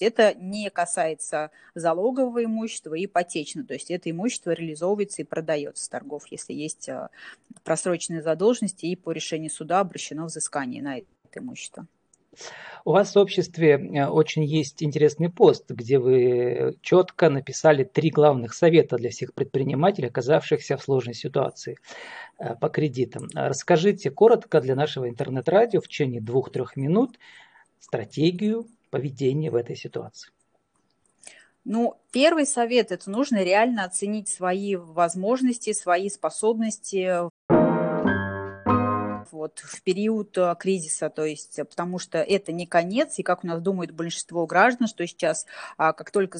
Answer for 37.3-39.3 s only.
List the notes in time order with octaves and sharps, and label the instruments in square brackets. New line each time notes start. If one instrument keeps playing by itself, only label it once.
[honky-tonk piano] E3 F3 A3 A#3 C4 D#4
G2 G6 G#6
G#2 B3 C6 D#6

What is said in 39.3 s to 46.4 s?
вот, в период э, кризиса, то есть, потому что это не конец, и как у нас думает большинство граждан, что сейчас, а, как только